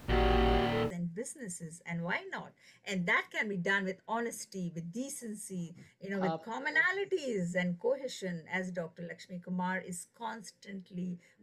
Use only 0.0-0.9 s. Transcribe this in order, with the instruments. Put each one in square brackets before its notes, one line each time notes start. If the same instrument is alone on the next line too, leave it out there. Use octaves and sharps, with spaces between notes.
[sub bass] A1 [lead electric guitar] A#2 D#3 [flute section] F#4 G4 F#5
[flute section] A4